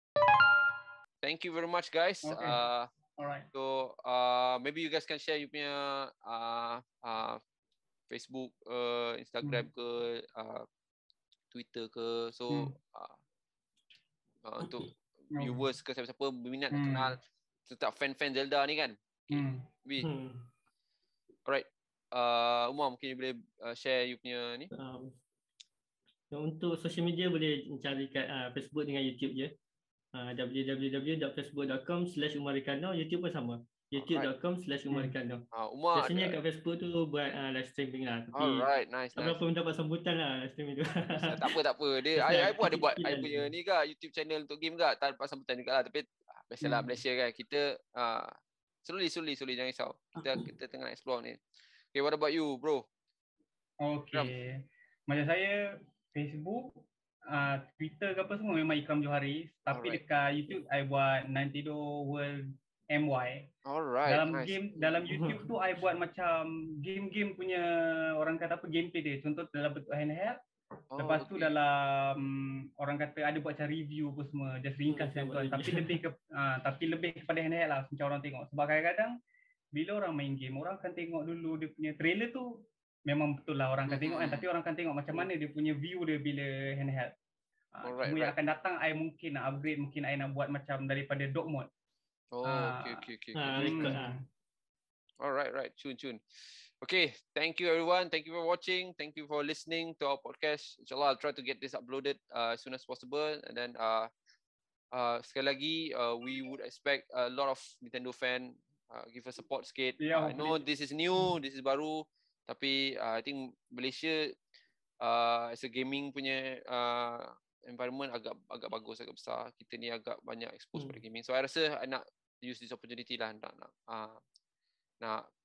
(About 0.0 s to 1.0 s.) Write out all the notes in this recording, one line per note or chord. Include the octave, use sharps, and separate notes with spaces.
D5
B5
G#5
C6
F6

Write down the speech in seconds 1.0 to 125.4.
Thank you very much guys. Okay. Uh, Alright. So uh, maybe you guys can share you punya uh, uh, Facebook, uh, Instagram hmm. ke, uh, Twitter ke. So hmm. uh, uh, untuk hmm. viewers ke siapa-siapa berminat hmm. kenal tetap fan-fan Zelda ni kan. Hmm. Okay. Hmm. Alright. Uh, Umar mungkin boleh uh, share you punya ni. Um, untuk social media boleh cari kat uh, Facebook dengan YouTube je. Uh, www.facebook.com slash umarikano YouTube pun sama youtube.com slash Umar Rikandam. Uh, Umar Biasanya ada... kat Facebook tu buat uh, live streaming lah. Tapi Alright, nice. Tak berapa nice. mendapat sambutan lah live streaming tu. tak apa, tak apa. Dia, I, I pun ada buat I punya ni ke YouTube channel untuk game ke. Tak dapat sambutan juga lah. Tapi ah, biasalah hmm. Malaysia kan. Kita uh, slowly, slowly, slowly. Jangan risau. Kita, kita tengah explore ni. Okay, what about you bro? Okay. Macam saya, Facebook, uh, Twitter ke apa semua memang Ikram Johari. Tapi Alright. dekat YouTube, I buat Nantido World MY. Alright. Dalam nice. game, dalam YouTube tu, I buat macam game-game punya orang kata apa gameplay dia. Contoh dalam bentuk handheld. Oh, Lepas tu dalam orang kata ada buat macam review apa semua, just ringkas hmm, tuan. Tapi lebih ke uh, tapi lebih kepada handheld lah macam orang tengok. Sebab kadang-kadang bila orang main game, orang akan tengok dulu dia punya trailer tu memang betul lah orang akan tengok kan. Hmm. Tapi orang akan tengok macam mana dia punya view dia bila handheld. Uh, Alright, right. yang akan datang, I mungkin nak upgrade, mungkin I nak buat macam daripada dog mode. Oh, uh, okay, okay, okay. okay. Uh, hmm. Alright, right. Cun, cun. Okay, thank you everyone. Thank you for watching. Thank you for listening to our podcast. Inshallah, I'll try to get this uploaded uh, as soon as possible. And then, uh, uh, sekali lagi, uh, we would expect a lot of Nintendo fan uh, give us support sikit. Yeah, uh, I know this is new, this is baru. Tapi uh, I think Malaysia uh, as a gaming punya uh, environment agak agak bagus, agak besar. Kita ni agak banyak expose hmm. pada gaming. So, I rasa I nak use this opportunity lah nak nak uh, nak